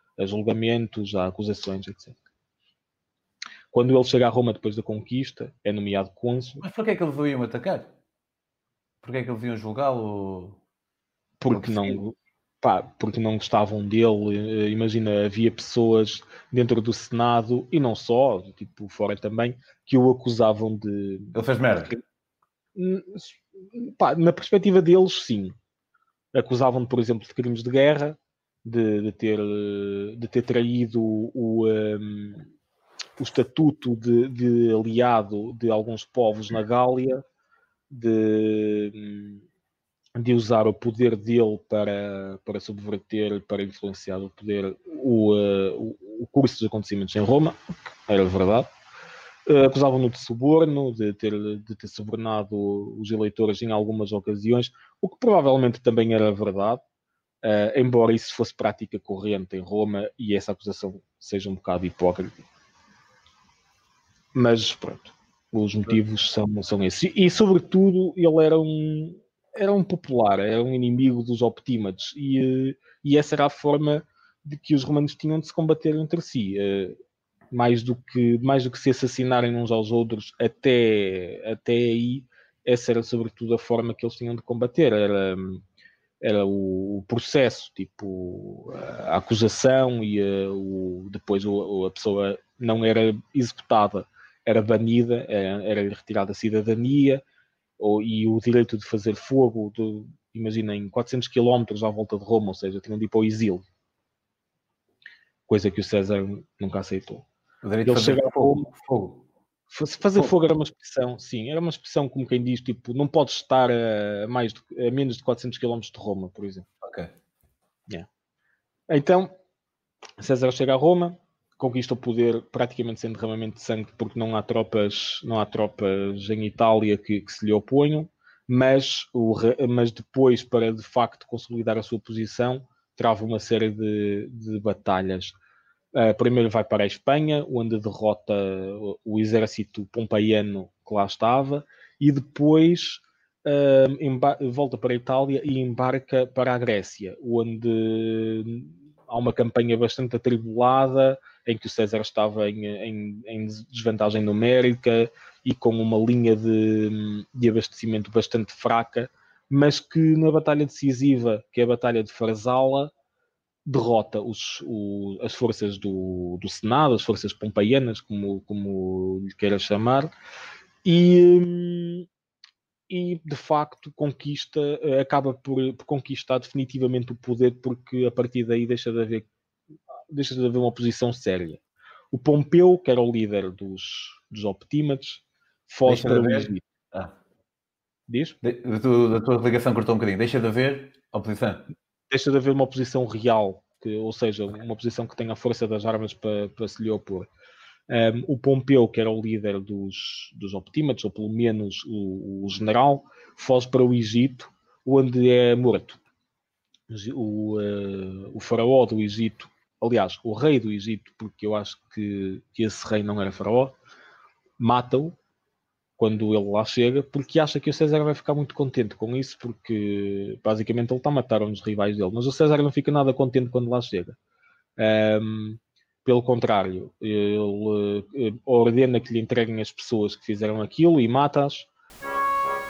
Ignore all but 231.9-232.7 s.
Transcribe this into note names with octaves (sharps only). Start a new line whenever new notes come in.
C#2 C#3 G3 C#4 C#5
C#2 C#3 G3 C#4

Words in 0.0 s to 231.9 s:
a julgamentos, a acusações, etc. Quando ele chega a Roma depois da conquista, é nomeado cônsul. Mas porquê é que eles o iam atacar? Porque é que eles iam julgá-lo? Porque não, pá, porque não gostavam dele. Eh, imagina, havia pessoas dentro do Senado e não só, tipo fora também, que o acusavam de. Ele fez merda. Pá, na perspectiva deles, sim. Acusavam, por exemplo, de crimes de guerra, de, de ter, de ter traído o, um, ehm, o estatuto de, de aliado de alguns povos na Gália de, de usar o poder dele para, para subverter, para influenciar o poder, o, uh, o curso dos acontecimentos em Roma, era verdade. Uh, Acusavam-no de suborno, de ter, de ter subornado os eleitores em algumas ocasiões, o que provavelmente também era verdade, uh, embora isso fosse prática corrente em Roma e essa acusação seja um bocado hipócrita. Mas pronto, Os motivos são, são esses. E, sobretudo, ele era um, era um popular, era um inimigo dos optímates. E, e essa era a forma de que os romanos tinham de se combater entre si. Uh, mais do que mais do que se assassinarem uns aos outros até até aí essa era sobretudo a forma que eles tinham de combater era era o, processo tipo a acusação e a, o, depois o, a pessoa não era executada era banida era, retirada a cidadania ou, e o direito de fazer fogo de, imaginem 400 quilómetros à volta de Roma ou seja tinham de ir para o exílio coisa que o César nunca aceitou o direito de fazer fogo. fogo. Fazer fogo. fogo era uma expressão, sim, era uma expressão como quem diz, tipo, não podes estar a, mais de, a menos de 400 km de Roma, por exemplo. Ok. Yeah. Então, César chega a Roma, conquista o poder praticamente sem derramamento de sangue, porque não há tropas, não há tropas em Itália que, que se lhe oponham, mas, o, mas depois, para de facto consolidar a sua posição, trava uma série de, de batalhas. Uh, primeiro vai para a Espanha, onde derrota o exército pompeiano que lá estava, e depois uh, volta para a Itália e embarca para a Grécia, onde há uma campanha bastante atribulada, em que o César estava em, em, em desvantagem numérica e com uma linha de, de abastecimento bastante fraca, mas que na batalha decisiva, que é a Batalha de Farsala, derrota os, o, as forças do, do Senado, as forças pompeianas, como, como lhe queira chamar, e, e de facto conquista, acaba por, por, conquistar definitivamente o poder, porque a partir daí deixa de haver, deixa de haver uma oposição séria. O Pompeu, que era o líder dos, dos optímates, foge para o Egito. Ah. Diz? De, da, tua, tua ligação cortou um bocadinho. Deixa de haver oposição deixa de haver uma oposição real, que, ou seja, uma oposição que tenha a força das armas para, para se lhe opor. Um, o Pompeu, que era o líder dos, dos optímatos, ou pelo menos o, o general, foge para o Egito, onde é morto. O, uh, o faraó do Egito, aliás, o rei do Egito, porque eu acho que, que esse rei não era faraó, mata-o quando ele lá chega, porque acha que o César vai ficar muito contente com isso, porque basicamente ele está a matar uns rivais dele. Mas o César não fica nada contente quando lá chega. Um, pelo contrário, ele uh, ordena que lhe entreguem as pessoas que fizeram aquilo e mata-as,